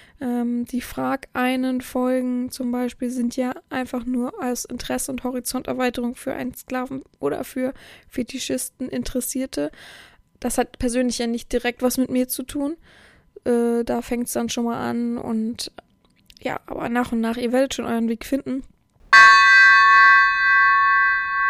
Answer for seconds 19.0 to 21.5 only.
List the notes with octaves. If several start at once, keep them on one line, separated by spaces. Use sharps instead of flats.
C#6 G6 A6 B6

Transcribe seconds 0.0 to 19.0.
Ähm, die Frag einen Folgen zum Beispiel sind ja einfach nur als Interesse und Horizonterweiterung für einen Sklaven oder für Fetischisten Interessierte. Das hat persönlich ja nicht direkt was mit mir zu tun. Äh, da fängt es dann schon mal an und ja, aber nach und nach, ihr werdet schon euren Weg finden.